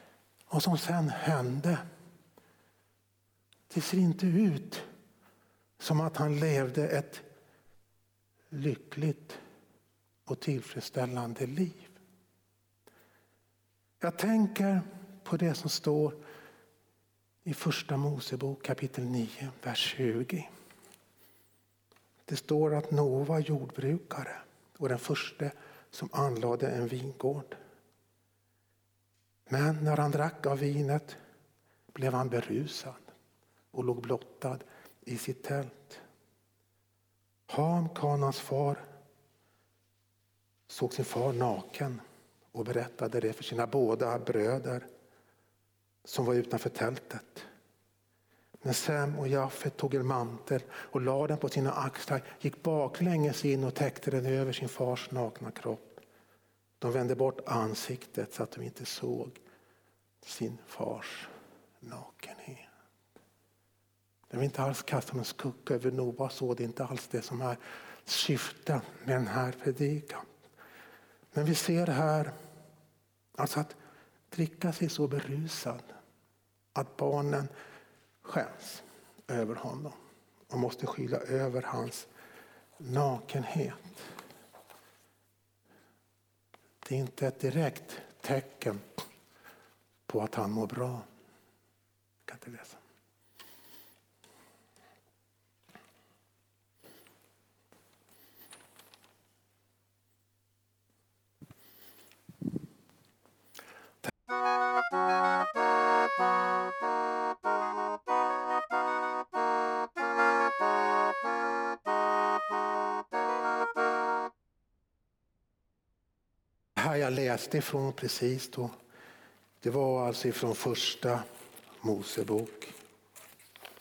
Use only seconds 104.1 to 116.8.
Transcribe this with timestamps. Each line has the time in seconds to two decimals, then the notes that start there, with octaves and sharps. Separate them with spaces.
104.29 B3 F#4 F#5
104.45 G#5
104.61 F#5
104.76 F5
104.92 F#3 C#4 F#4
105.08 G#5
105.24 F#5
105.39 D#5
105.55 A#3 D#4 F#4 C#5
106.18 F#3 B3 F#4
106.81 A#3 D#4 F#4
107.44 G#3 D#4 F#4 A#4
107.61 G#4
107.76 F#4
108.07 B3 D#4 F#4 B4
108.29 C#5
108.49 D#5
108.70 B3 D#4 F#4 F5
108.87 F#5
109.02 F#5
109.33 A#3 D#4 F#4
109.97 A#3 C#4 F4 F5
110.18 F5
110.39 C#5
110.60 G#3 D#4 F#4
111.23 A#3 C#4 F4
111.86 G#3 D#4 F#4 D#5
112.50 G#3 D#4 F#4
113.13 A#3 D#4 F#4 C#5
113.28 B4
113.44 A#4
113.60 A#4
113.76 A#3 D#4 F#4 A#4
113.92 A#4
114.07 A#4